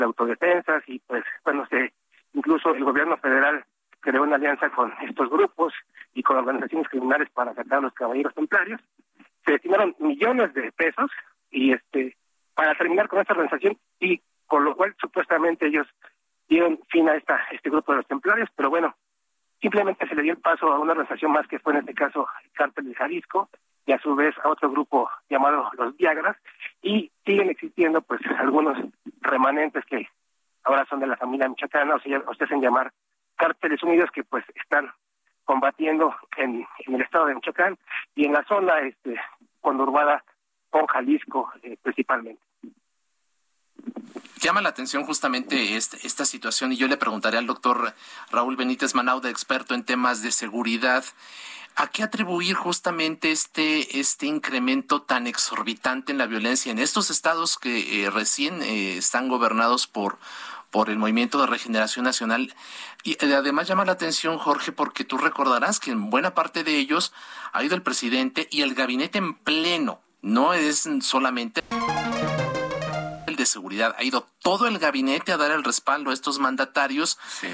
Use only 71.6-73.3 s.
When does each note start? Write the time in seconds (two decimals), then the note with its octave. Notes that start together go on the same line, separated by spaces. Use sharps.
71.71 A#3 C#6
71.81 C6
71.88 D#3 G#5
71.97 F5
72.05 A#3
72.12 C#5
72.16 D#5
72.22 D#3
72.27 C#5
72.38 C3 C5
72.55 D#3 C5
72.71 D#3 C#5
72.82 D#5
72.87 D#3
72.93 F5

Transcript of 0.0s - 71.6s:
autodefensas y pues, bueno, se, incluso el gobierno federal creó una alianza con estos grupos y con organizaciones criminales para sacar a los caballeros templarios. Se destinaron millones de pesos y este para terminar con esta organización y con lo cual supuestamente ellos dieron fin a esta, este grupo de los templarios, pero bueno, simplemente se le dio el paso a una organización más que fue en este caso el cártel de Jalisco y a su vez a otro grupo llamado los Viagras y siguen existiendo pues algunos remanentes que ahora son de la familia michoacana o, sea, o se hacen llamar cárteles unidos que pues están combatiendo en, en el estado de Michoacán y en la zona este conurbada con Jalisco eh, principalmente. Llama la atención justamente este, esta situación y yo le preguntaré al doctor Raúl Benítez Manauda, experto en temas de seguridad, ¿a qué atribuir justamente este, este incremento tan exorbitante en la violencia en estos estados que eh, recién eh, están gobernados por, por el Movimiento de Regeneración Nacional. Y además llama la atención, Jorge, porque tú recordarás que en buena parte de ellos ha ido el presidente y el gabinete en pleno no es solamente